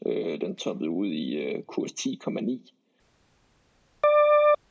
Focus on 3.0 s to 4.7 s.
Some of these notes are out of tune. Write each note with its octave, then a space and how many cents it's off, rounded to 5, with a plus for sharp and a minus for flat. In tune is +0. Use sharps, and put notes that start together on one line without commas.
D5 +20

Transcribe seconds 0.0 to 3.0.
Øh, den toppede ud i øh, kurs 10,9.